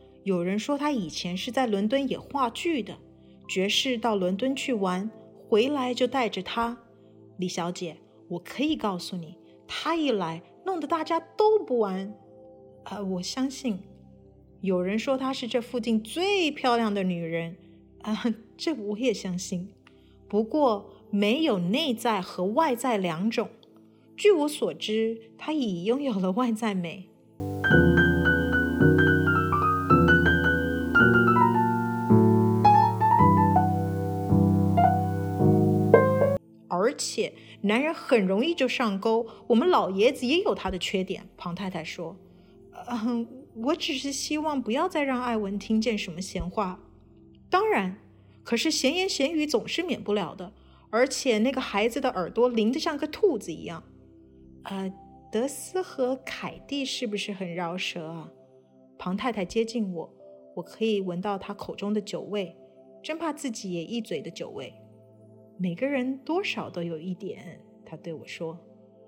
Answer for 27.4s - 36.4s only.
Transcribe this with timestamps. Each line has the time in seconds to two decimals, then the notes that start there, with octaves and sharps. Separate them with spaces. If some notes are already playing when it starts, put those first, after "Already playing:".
Already playing: G2 D3
27.64 G6
27.70 E2 C#3 F3 F#6
27.97 G6
28.25 F#6
28.53 F#6
28.80 F#2 D#3 F#3 F#6
28.98 G6
29.07 F#6
29.26 F6
29.35 E6
29.52 D6
29.62 D#6
29.90 E2 C#3 F3 E6
30.08 F#6
30.26 G6
30.44 F#6
30.95 F6
30.99 A#2 F#3 F#6
31.14 F6
31.27 E6
31.36 B5
31.41 A#5
31.54 A5
32.10 A2 F#3
32.65 G#5
32.74 A5
32.82 A#5
33.01 A5
33.11 A#5
33.19 G2 E3 B5
33.37 A5
33.56 F#5
34.29 G2 E3
34.77 F5
34.84 F#5
35.39 G#2 D#3 F#3
35.94 C5
36.21 C#5